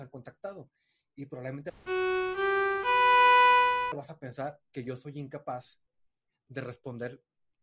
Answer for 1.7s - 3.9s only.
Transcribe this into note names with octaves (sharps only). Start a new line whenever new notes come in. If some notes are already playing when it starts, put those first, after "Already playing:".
F#4
G4
B4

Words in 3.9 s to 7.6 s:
vas a pensar que yo soy incapaz de responder